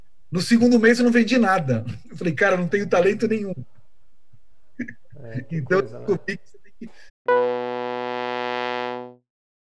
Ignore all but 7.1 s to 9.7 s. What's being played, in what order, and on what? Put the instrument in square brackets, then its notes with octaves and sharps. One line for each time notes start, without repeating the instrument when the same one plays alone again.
[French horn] B2 [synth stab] B4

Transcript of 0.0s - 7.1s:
No segundo mês eu não vendi nada. Eu falei, cara, eu não tenho talento nenhum. É, então, coisa, né? você, tem que,